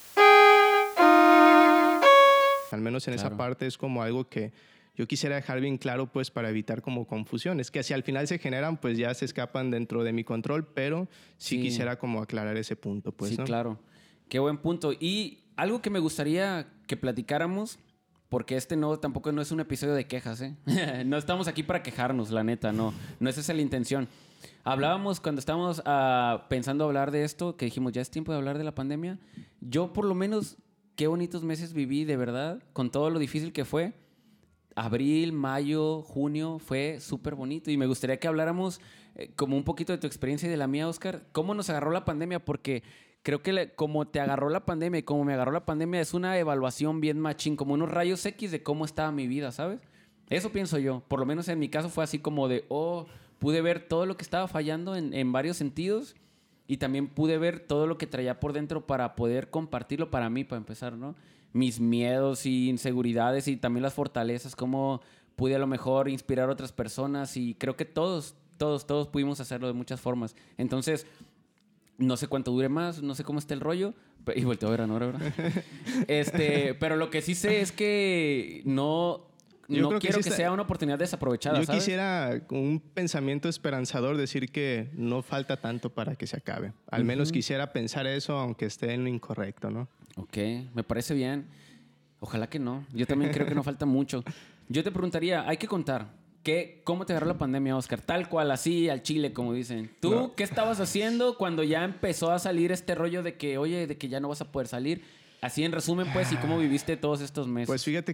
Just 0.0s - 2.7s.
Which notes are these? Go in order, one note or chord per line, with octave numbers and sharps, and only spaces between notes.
G#4 G5
D#4 F4
C#5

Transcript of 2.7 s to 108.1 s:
Al menos en esa parte es como algo que yo quisiera dejar bien claro, pues para evitar como confusiones, que si al final se generan, pues ya se escapan dentro de mi control, pero sí, quisiera como aclarar ese punto, pues. Sí, claro. Qué buen punto. Y algo que me gustaría que platicáramos porque este no tampoco no es un episodio de quejas, ¿eh? no estamos aquí para quejarnos, la neta, no. No esa es la intención. Hablábamos cuando estábamos uh, pensando hablar de esto, que dijimos, ya es tiempo de hablar de la pandemia. Yo por lo menos, qué bonitos meses viví, de verdad, con todo lo difícil que fue. Abril, mayo, junio fue súper bonito y me gustaría que habláramos eh, como un poquito de tu experiencia y de la mía, Oscar. ¿Cómo nos agarró la pandemia? Porque creo que como te agarró la pandemia y como me agarró la pandemia es una evaluación bien machín, como unos rayos X de cómo estaba mi vida, ¿sabes? Eso pienso yo. Por lo menos en mi caso fue así como de, oh, pude ver todo lo que estaba fallando en, varios sentidos y también pude ver todo lo que traía por dentro para poder compartirlo para mí, para empezar, ¿no? Mis miedos y inseguridades y también las fortalezas, cómo pude a lo mejor inspirar a otras personas y creo que todos, todos, todos pudimos hacerlo de muchas formas. Entonces, no sé cuánto dure más, no sé cómo está el rollo. Y vuelto a ver a Nora, ¿verdad? este, pero lo que sí sé es que no. no quiero que, sea una oportunidad desaprovechada. Yo quisiera, con un pensamiento esperanzador, decir que no falta tanto para que se acabe. Al menos quisiera pensar eso, aunque esté en lo incorrecto, ¿no? Ok, me parece bien. Ojalá que no. Yo también creo que no falta mucho. Yo te preguntaría, hay que contar. ¿Qué, ¿Cómo te agarró la pandemia, Oscar? Tal cual, así, al chile, como dicen. ¿Tú qué estabas haciendo cuando ya empezó a salir este rollo de que, oye, de que ya no vas a poder salir? Así en resumen, pues, ¿y cómo viviste todos estos meses? Pues fíjate